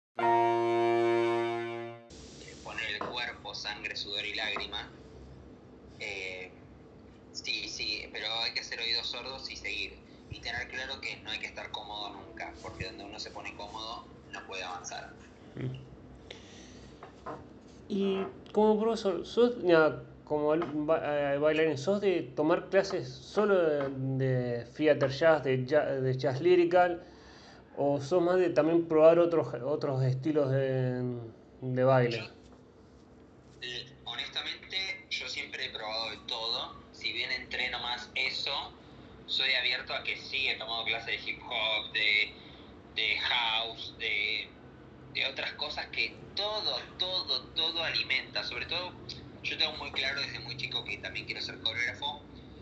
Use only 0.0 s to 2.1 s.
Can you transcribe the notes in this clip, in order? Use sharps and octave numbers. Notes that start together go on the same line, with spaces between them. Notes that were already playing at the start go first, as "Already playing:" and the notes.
A#2 F5 A#5